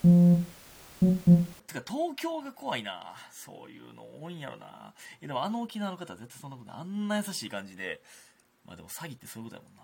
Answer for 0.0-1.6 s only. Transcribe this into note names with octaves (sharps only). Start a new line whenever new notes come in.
F3
F#3
F3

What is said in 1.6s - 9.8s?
てか東京が怖いな。そういうの多いんやろな。え、でもあの沖縄の方は絶対そんなことあんな優しい感じで、まあでも詐欺ってそういうことやもんな。